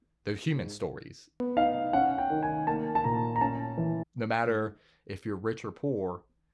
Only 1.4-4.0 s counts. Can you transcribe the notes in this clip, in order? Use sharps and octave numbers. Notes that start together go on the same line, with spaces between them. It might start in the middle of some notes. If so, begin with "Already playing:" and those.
Already playing: B3
D#4 F5
C#4 F#5
G5
D#3
G#5
A#3 A5
A5
A#2 A#5
A#5
C#4 A5
E3